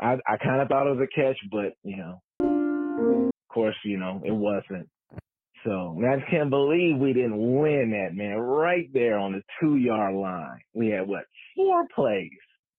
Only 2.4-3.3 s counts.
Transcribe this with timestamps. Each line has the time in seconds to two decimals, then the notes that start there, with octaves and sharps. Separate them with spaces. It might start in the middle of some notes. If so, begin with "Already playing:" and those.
Already playing: D4 F4
2.98 A#3
3.08 C4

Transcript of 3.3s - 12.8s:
of course, you know it wasn't. So I can't believe we didn't win that man right there on the two yard line. We had what four plays,